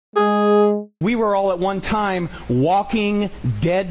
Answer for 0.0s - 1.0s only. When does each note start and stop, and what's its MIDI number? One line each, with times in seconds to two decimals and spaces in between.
0.16 0.79 56
0.16 0.68 68